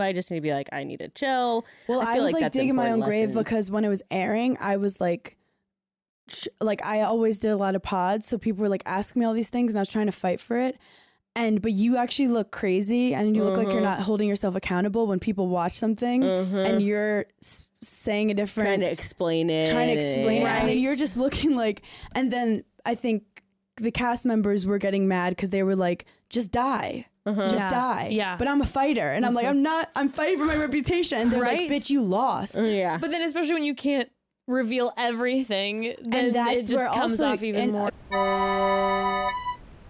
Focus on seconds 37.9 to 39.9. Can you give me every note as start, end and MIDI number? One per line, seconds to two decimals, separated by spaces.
38.12 39.32 55
38.12 39.28 74
38.12 39.28 78
38.12 39.54 83
38.12 39.28 87